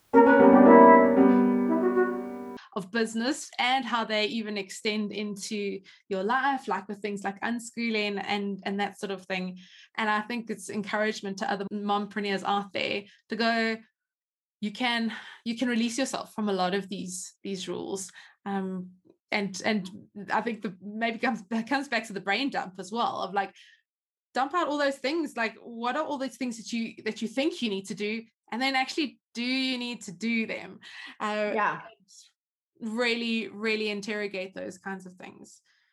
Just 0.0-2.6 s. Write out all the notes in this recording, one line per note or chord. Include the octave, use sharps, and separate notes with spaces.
A#3 C#4 A#4
A#3 C#4 B4
G3 B3 A#4
B3 D4 G4
A#3 C#4 E4
G3 B3
E4
F#4
F#4